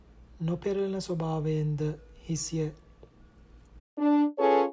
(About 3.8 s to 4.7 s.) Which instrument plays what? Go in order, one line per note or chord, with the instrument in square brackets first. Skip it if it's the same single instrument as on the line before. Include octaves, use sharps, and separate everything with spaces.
[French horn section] D4
C#4 F4 G#4 A4 B4 C#5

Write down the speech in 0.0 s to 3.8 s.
නොපෙරළෙන ස්වභාවයෙන්ද හිසිය.